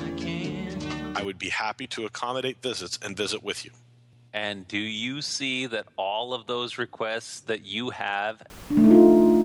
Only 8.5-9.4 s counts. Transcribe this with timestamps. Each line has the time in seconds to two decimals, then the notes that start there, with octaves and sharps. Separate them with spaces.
8.70 D4
8.77 A3
8.84 D#4
8.91 F4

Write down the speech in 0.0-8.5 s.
I can. I would be happy to accommodate visits and visit with you. And do you see that all of those requests that you have